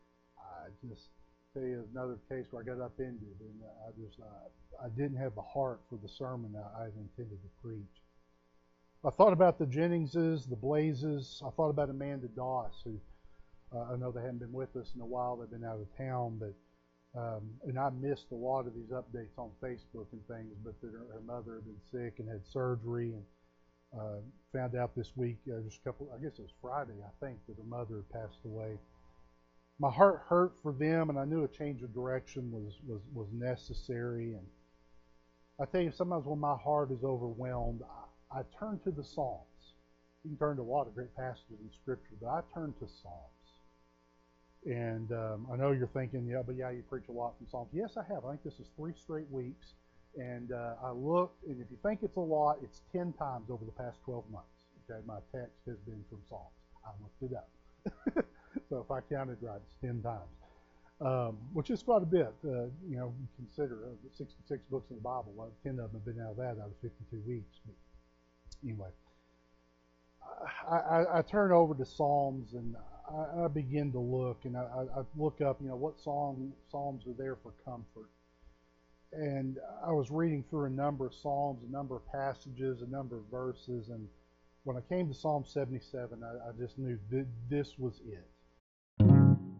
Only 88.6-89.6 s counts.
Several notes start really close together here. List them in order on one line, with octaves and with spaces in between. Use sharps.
G#2 F#3 C#3